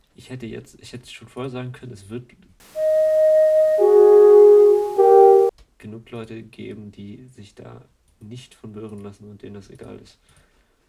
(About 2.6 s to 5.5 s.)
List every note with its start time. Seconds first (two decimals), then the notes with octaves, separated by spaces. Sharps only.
2.75 D#5
3.80 F#4 G#4
4.97 G4 A#4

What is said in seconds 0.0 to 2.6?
ich hätte jetzt, ich hätte schon vorher sagen können, es wird